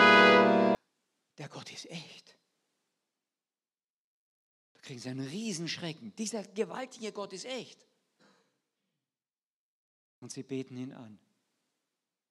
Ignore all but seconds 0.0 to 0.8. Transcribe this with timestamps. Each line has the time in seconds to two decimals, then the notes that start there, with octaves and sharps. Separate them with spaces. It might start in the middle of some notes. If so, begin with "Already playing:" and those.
Already playing: B2 G3 A#3 E4 G#4 B4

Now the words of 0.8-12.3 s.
der Gott ist echt. Da kriegen sie einen Riesenschrecken. Dieser gewaltige Gott ist echt. Und sie beten ihn an.